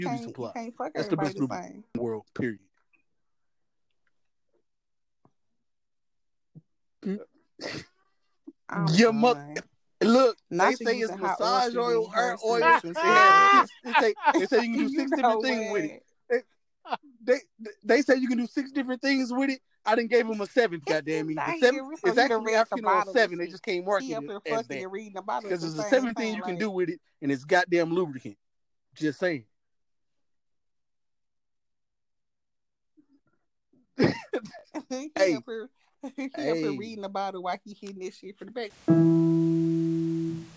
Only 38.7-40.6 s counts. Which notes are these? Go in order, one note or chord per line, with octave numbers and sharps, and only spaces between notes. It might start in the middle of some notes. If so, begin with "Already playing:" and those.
E3 E4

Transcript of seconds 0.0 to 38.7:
beauty supply. You can't fuck That's the best lubricant. in the world. Period. I'm Your mo- done. Look, Not they say it's massage oil oil, to hair oil. They, have six, they, say, they say you can do six know different things with it. They they say you can do six different things with it. I didn't give them a seventh. Goddamn me, the he seventh it's actually the African oil seven. They just can't He market up here it as that reading the bottle because the there's a seventh thing you can do with it, and it's goddamn lubricant. Just saying. he Hey. up here, he up here reading about it while he hitting this shit for the back.